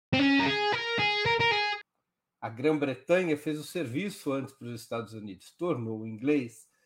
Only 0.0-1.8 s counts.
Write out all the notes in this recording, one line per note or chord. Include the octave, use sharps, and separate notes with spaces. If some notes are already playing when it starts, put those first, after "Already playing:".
C4
C#4
A#4
G#4
A#4
G#4
A#4
A#4
G#4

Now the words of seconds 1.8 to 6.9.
A Grã-Bretanha fez o serviço antes para os Estados Unidos, tornou o inglês